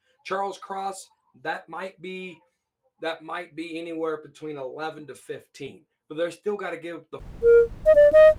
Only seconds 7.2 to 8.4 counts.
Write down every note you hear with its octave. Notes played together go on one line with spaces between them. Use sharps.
A#4
D#5
D5
D#5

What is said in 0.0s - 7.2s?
Charles Cross, that might be that might be anywhere between 11 to 15, but they're still got to give the